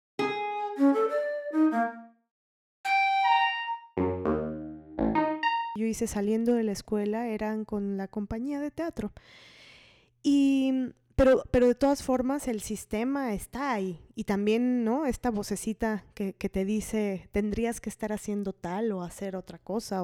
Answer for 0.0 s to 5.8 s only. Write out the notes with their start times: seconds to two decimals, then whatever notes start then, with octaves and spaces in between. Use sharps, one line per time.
0.19 G#4
0.77 C#4
0.93 A4
1.09 D5
1.52 D#4
1.71 A#3
2.85 G5
3.24 A#5
3.97 F#2
4.25 D#2
4.98 A1
5.15 D#4
5.43 A#5